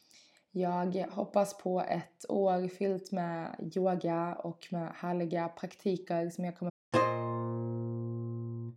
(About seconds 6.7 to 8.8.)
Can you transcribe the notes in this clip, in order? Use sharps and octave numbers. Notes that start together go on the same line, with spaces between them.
A#2 C5 D#5